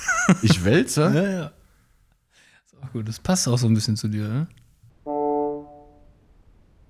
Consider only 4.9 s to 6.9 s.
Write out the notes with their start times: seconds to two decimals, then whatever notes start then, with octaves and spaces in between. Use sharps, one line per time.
5.06 D3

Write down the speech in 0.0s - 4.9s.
Ich wälze? Ja, ja. Ist auch gut. Das passt auch so ein bisschen zu dir, ne?